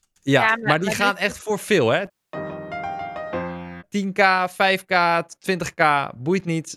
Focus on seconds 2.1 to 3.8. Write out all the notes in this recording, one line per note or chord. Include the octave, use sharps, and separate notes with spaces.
G1 F2 D#3 G3 D#5
D#5
F5
G5
F5
D#5
F2 F3 C5